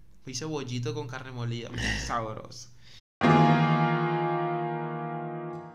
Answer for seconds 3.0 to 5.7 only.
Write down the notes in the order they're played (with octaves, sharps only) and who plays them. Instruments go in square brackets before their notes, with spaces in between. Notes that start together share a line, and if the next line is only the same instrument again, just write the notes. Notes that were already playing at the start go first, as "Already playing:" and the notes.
[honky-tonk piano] D#3 E3 A#3 F4 G#4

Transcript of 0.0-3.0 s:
hice bollito con carne molida, sabroso.